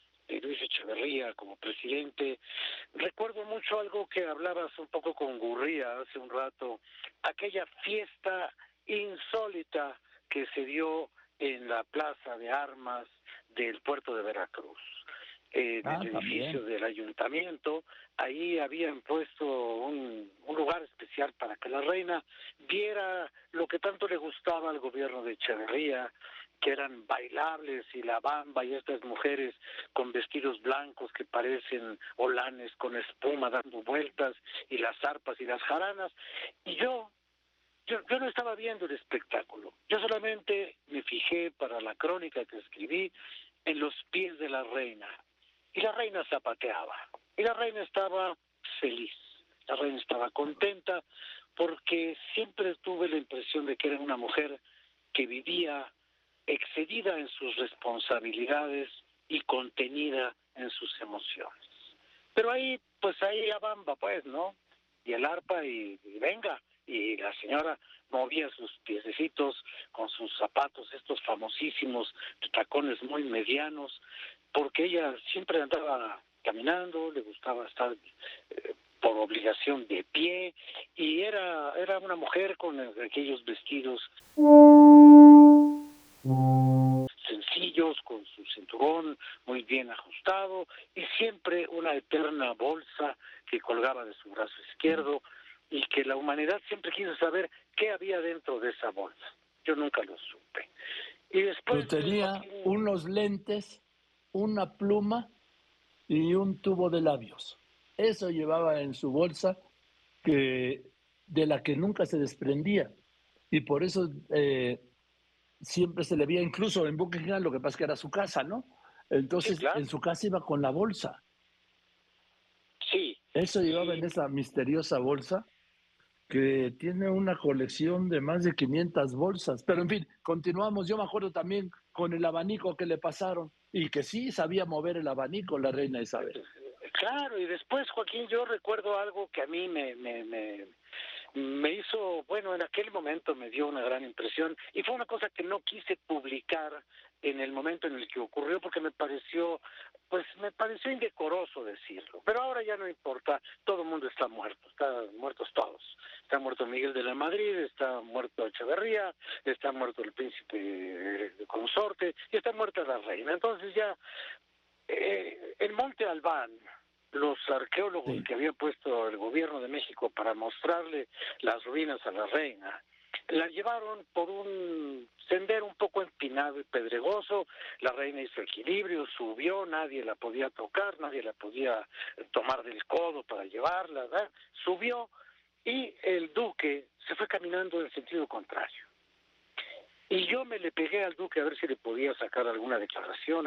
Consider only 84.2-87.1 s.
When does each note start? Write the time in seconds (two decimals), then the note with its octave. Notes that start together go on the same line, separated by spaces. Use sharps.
84.39 D4
86.26 C3